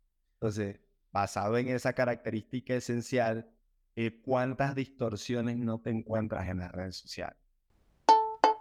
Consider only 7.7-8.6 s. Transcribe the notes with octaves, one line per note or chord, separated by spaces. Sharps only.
A4
A4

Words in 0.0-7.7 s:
Entonces, basado en esa característica esencial, eh, ¿cuántas distorsiones no te encuentras en las redes sociales?